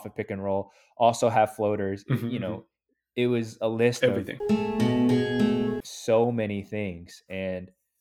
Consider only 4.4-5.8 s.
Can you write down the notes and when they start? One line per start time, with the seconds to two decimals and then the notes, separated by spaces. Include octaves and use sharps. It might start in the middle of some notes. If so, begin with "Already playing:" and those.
Already playing: G#4
4.49 A3
4.80 B2
5.09 B2 G#4
5.39 A3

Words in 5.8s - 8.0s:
of so many things and